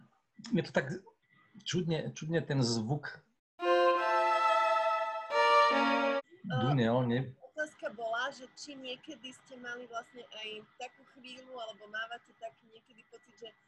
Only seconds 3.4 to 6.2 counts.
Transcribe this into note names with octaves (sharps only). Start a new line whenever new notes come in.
F4 C5
E5 A5
A#4 D5
A#3 C#4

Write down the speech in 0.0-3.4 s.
Je to tak čudne, čudne ten zvuk